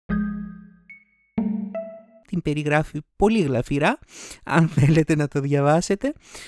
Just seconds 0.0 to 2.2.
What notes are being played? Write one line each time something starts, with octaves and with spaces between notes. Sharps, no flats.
G#1 F3 G#3 D#6 G6 G#6
C#7
G3 A3 A#3
E5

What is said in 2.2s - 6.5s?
την περιγράφει πολύ γλαφυρά αν θέλετε να το διαβάσετε